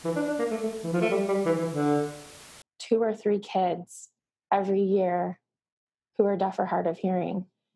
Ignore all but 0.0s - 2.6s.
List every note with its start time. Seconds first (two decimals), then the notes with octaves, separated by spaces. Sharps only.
0.05 E3
0.16 D4
0.28 D4
0.39 A#3
0.51 A3
0.63 A3
0.84 E3
0.93 F3
1.01 A3
1.10 G3
1.28 G3
1.46 E3
1.58 E3
1.70 D3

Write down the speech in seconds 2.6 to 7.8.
two or three kids every year who are deaf or hard of hearing.